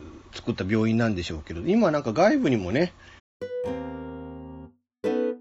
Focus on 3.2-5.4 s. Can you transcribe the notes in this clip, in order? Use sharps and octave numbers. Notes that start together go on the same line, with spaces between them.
B4
D#2 A#3 C4
B3 C#4 D#4 A4 B4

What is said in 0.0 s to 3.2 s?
作った病院なんでしょうけど、今なんか外部にもね、